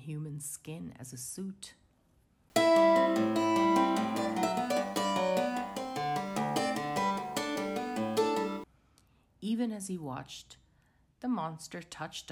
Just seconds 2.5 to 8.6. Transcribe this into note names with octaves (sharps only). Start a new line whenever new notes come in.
E4 E5
G3
C4
A2
E4
G3
C4
A2
G2 D5
F#3
E5
B3
D5
G2
G2 D5
F#3
B3
G2
C4
D3
G3
D2
C4 D5
D3
G3 B4
D2
D4 A4
G3
B3
A2
D4 A4
G3